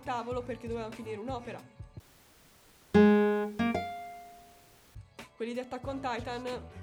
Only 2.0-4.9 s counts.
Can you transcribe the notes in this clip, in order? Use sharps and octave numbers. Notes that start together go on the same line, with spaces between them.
G#3
A#3
F5